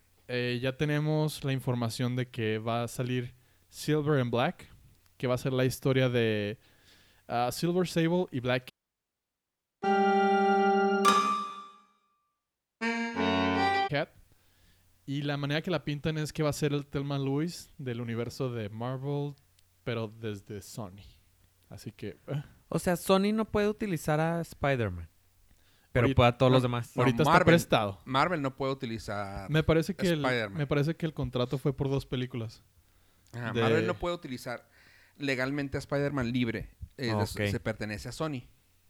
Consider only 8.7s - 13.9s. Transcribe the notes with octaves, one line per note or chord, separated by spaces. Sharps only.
G3 G#3 G4 F6
D6 D#6
A#3
F#2 A3
G4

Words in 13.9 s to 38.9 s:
Cat. Y la manera que la pintan es que va a ser el Thelma Lewis del universo de Marvel, pero desde Sony. Así que eh, O sea, Sony no puede utilizar a Spider-Man. Pero Ahorita- puede a todos no, los demás. No, ahorita está Marvel. prestado. Marvel no puede utilizar. Me parece que el, Spider-Man. me parece que el contrato fue por dos películas. Ajá, de- Marvel no puede utilizar legalmente a Spider-Man libre. eh, Ok. se pertenece a Sony.